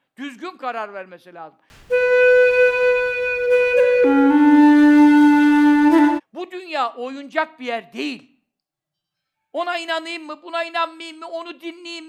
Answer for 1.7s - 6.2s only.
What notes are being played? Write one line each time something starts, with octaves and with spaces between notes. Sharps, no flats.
B4
B4
C#5
B4
C#4
D4
E4
D4